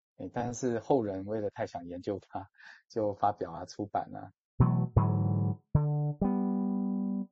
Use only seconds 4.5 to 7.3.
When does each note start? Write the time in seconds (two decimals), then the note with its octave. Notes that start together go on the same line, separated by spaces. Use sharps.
4.60 B2 E3 F#3 A3
4.96 G#2 D3 E3 F#3
5.74 D3
6.21 G3 B3